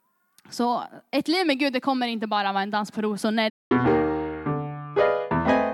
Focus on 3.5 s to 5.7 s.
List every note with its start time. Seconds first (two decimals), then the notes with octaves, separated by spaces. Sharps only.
3.71 B2
3.84 D#2 D#3 A#3
4.46 D3
4.96 G#4 B4 D5 D#5 F5
5.31 E2
5.45 A3 C4 B4 D#5 G#5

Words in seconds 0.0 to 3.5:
Så ett liv med Gud, det kommer inte bara vara en dans på rosor, nej